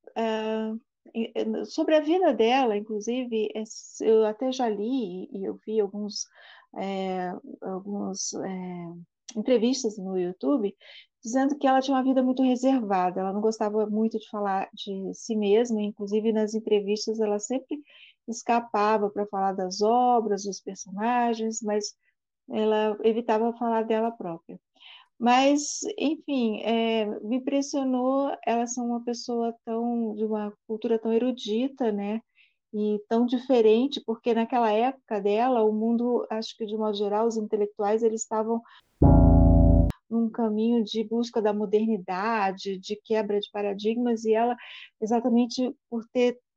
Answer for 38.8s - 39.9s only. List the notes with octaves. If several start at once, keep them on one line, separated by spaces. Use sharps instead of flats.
G#1 E2 C#3